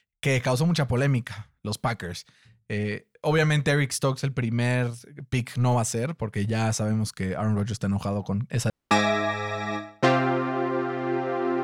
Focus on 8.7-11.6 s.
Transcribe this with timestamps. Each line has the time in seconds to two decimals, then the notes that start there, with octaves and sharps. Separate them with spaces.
8.91 G#2 E5 G#5 D6 A#6
10.03 C3 C4 F4 G4